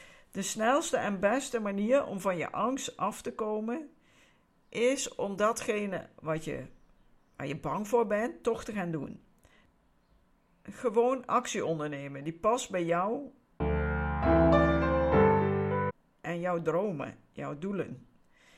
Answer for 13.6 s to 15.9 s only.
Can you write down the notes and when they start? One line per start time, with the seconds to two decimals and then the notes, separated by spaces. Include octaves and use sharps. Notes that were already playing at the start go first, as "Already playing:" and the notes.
Already playing: D2 D3 F3
14.22 D2 C3 E3 E5
14.52 D5
14.82 C5
15.12 G2 D3 G3 A4
15.42 G4
15.71 B4